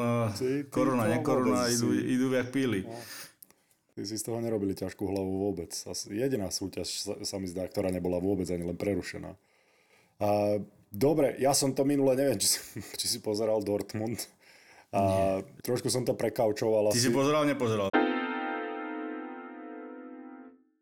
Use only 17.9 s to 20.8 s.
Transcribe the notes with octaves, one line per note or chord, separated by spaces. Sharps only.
B3 C4 D#4 F4 A4 G5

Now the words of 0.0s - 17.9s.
eh, Ty- ty to nekoruna, vôbec idú, si- idú jak píli. Tí si z toho nerobili ťažkú hlavu vôbec. Asi jediná súťaž sa, sa mi zdá, ktorá nebola vôbec ani len prerušená. A, dobre, ja som to minule, neviem, či si, či si pozeral Dortmund. A trošku som to prekaučoval. Ty asi. si pozeral, nepozeral